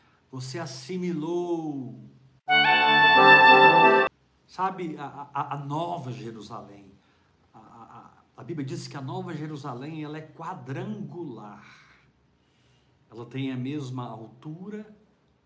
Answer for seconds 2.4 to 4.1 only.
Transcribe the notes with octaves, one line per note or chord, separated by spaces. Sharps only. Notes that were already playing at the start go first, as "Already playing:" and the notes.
D3 A3 F#5
D2 A5
D3 A3
F#2
D3 G3 C4 G4
F#2
D3 G3 C4 G4
E3
A3 C4 G4